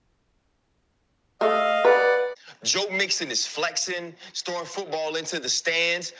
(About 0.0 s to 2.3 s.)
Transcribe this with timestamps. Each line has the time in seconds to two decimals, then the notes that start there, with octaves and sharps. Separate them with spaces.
1.41 A3 D#5 F5
1.85 B4 D5 F#5